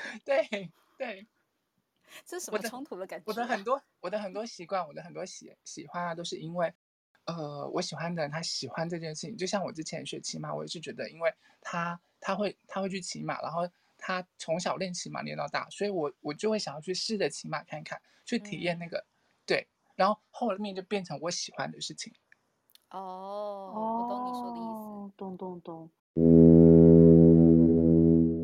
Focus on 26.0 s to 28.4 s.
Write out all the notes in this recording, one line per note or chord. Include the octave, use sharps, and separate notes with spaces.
E2
E2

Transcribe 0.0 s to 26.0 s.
对对，这是什么冲突的感觉？我的，我的很多我的很多习惯，我的很多喜喜欢啊，都是因为呃，我喜欢的人他喜欢这件事情。就像我之前学骑马，我也是觉得，因为他他会他会去骑马，然后他从小练骑马练到大，所以我我就会想要去试着骑马看看，去体验那个、嗯、对，然后后面就变成我喜欢的事情。哦，我懂你说的意思，懂懂懂。